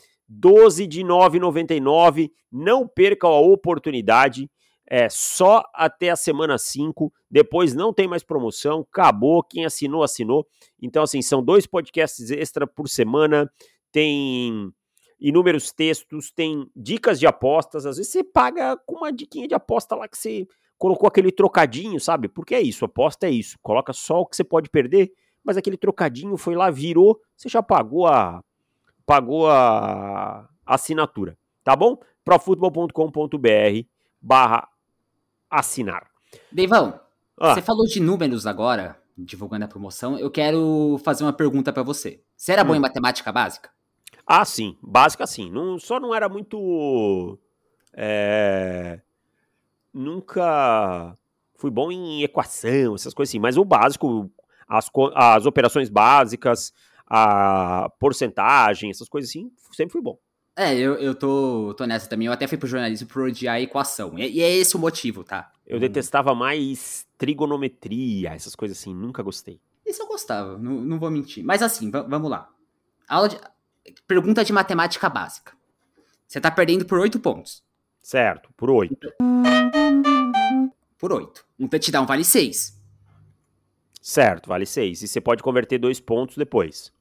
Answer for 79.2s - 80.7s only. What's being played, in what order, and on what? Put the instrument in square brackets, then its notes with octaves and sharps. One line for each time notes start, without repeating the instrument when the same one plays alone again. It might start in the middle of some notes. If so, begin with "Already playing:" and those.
Already playing: [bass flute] B3
[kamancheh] D#5
[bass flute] D4 [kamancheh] D#5
[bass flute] C#4
[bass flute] C#4 [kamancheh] D5
[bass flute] C4
B3
[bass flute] A3 [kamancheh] G5
[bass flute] C4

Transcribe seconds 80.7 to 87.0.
Por 8. Um touchdown vale 6. Certo, vale 6. E você pode converter dois pontos depois.